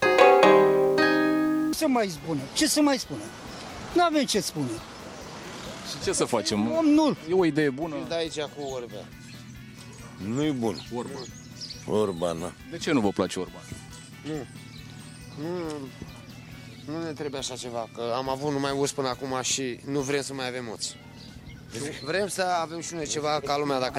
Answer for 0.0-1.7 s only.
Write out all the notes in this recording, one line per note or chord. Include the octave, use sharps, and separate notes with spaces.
D#4 F#4 G#4 C5
B3 C#4 G4 C5
D#3 G3 G#3 C4
D#4 G#5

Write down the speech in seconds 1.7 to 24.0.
să mai spune? Ce să mai spune? Nu avem ce spune. Și ce să facem? Om nu. E o idee bună. Da aici cu Orban. Nu-i bun. Orban. Orban, da. De ce nu vă place Orban? Nu. Nu. Nu ne trebuie așa ceva, că am avut numai urs până acum și nu vrem să mai avem moți. Vrem să avem și noi ceva ca lumea, dacă